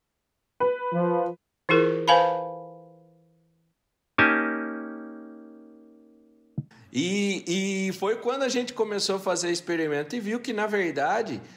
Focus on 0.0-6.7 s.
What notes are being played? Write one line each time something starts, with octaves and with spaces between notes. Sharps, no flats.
B4
F3
E3 E4 F4 G#4 A#4
B4 C5 F5 G#5 A5 B5
A#3 C#4 D#4 G4 G#5 A5